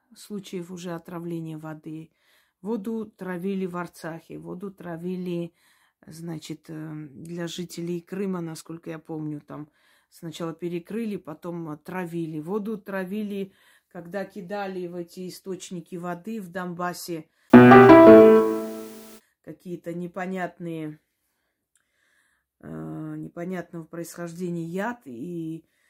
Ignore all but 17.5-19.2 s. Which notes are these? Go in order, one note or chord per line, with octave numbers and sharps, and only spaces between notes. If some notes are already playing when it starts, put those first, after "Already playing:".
B2
G4
E4
A3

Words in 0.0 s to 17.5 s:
случаев уже отравления воды? Воду травили в Арцахе, воду травили, значит, э, для жителей Крыма, насколько я помню, там сначала перекрыли, потом травили. Воду травили, когда кидали в эти источники воды в Донбассе